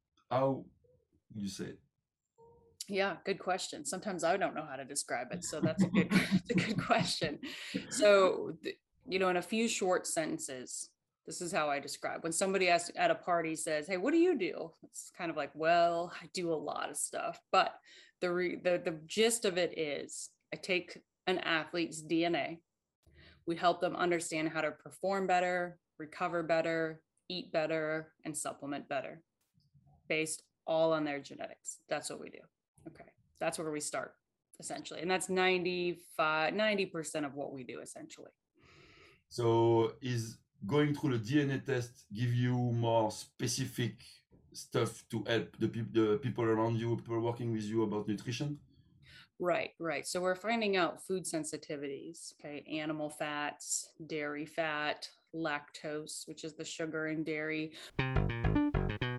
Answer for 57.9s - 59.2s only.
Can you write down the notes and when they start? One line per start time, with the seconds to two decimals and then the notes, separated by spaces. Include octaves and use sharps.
57.99 C3
58.15 G1
58.29 A#2
58.44 G#1
58.55 D4
58.74 F#1
58.89 G#2
59.01 B2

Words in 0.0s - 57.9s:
how you say it? Yeah, good question. Sometimes I don't know how to describe it, so that's a good, that's a good question. So, you know, in a few short sentences, this is how I describe when somebody asks at a party says, "Hey, what do you do?" It's kind of like, "Well, I do a lot of stuff," but the re- the the gist of it is, I take an athlete's DNA, we help them understand how to perform better, recover better, eat better, and supplement better, based all on their genetics. That's what we do. Okay. That's where we start essentially. And that's 95, 90% of what we do essentially. So is going through the DNA test give you more specific stuff to help the, pe- the people around you, people working with you about nutrition? Right, right. So we're finding out food sensitivities, okay, animal fats, dairy fat, lactose, which is the sugar in dairy.